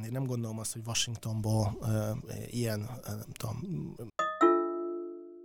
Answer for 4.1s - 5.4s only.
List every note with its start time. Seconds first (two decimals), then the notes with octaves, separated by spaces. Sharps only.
4.19 D#5 D#6
4.41 D4 F4 A4 E5 E6